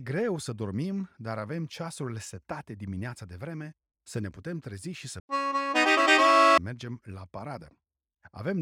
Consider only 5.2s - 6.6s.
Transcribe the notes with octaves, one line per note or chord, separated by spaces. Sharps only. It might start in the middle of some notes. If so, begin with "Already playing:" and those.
C#4
C#4
B3 D#4
D#4 G4
C#4 E4
D#4 G4
C#4 E4